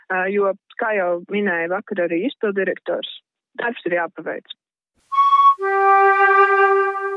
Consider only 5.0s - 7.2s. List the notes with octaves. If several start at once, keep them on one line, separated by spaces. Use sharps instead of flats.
C#6
G4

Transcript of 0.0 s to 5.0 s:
jo, kā jau minēja vakar arī izpildirektors, darbs ir jāpaveic.